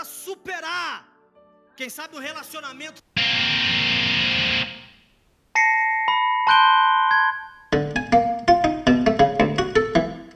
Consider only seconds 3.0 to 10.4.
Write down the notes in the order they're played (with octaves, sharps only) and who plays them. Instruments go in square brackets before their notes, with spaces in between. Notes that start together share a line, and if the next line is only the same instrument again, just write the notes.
[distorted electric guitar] A#3 C4
[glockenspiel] A5 A#6 C7 C#7
B5
A5 C6 F#6 G6 D7 G7
G#6
[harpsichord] D3
G#5
A#3
F4
D#4
B2
A3
C#3
D2
F#4
A4
E3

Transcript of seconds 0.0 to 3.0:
superar, quem sabe um relacionamento